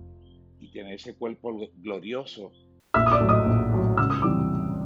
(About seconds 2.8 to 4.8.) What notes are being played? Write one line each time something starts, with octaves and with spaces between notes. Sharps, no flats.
A#1 E5 E6
D#6
D5 D6
A2 F#3
D#5 D#6
A#1
A2 F#3
C#2 E6
D#6
C3 E3 G3 D6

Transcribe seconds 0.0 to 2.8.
y tener ese cuerpo glorioso